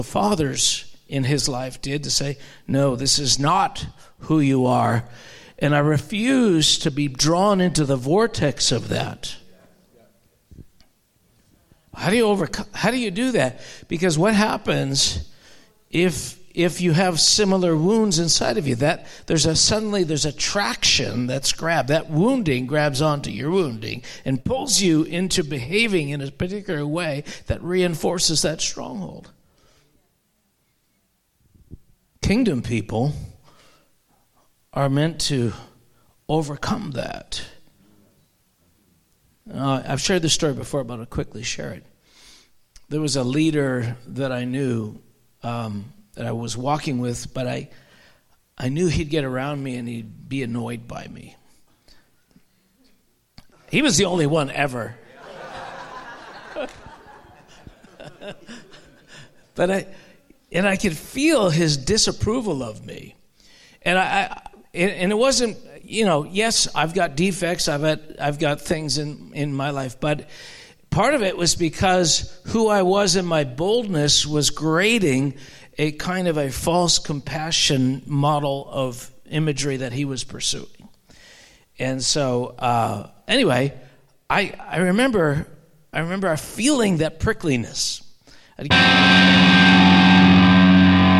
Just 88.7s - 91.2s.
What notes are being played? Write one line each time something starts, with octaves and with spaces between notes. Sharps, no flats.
F#2 C4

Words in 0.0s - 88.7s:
fathers in his life did to say, No, this is not who you are. And I refuse to be drawn into the vortex of that. How do you overcome how do you do that? Because what happens if if you have similar wounds inside of you that there's a suddenly there's a traction that's grabbed that wounding grabs onto your wounding and pulls you into behaving in a particular way that reinforces that stronghold Kingdom people are meant to overcome that. Uh, I've shared this story before, but I'll quickly share it. There was a leader that I knew um, that I was walking with, but I, I knew he'd get around me and he'd be annoyed by me. He was the only one ever. but I, and I could feel his disapproval of me. And I, and it wasn't, you know, yes, I've got defects, I've got, I've got things in, in my life, but part of it was because who I was in my boldness was grading a kind of a false compassion model of imagery that he was pursuing. And so, uh, anyway, I, I remember, I remember feeling that prickliness I'd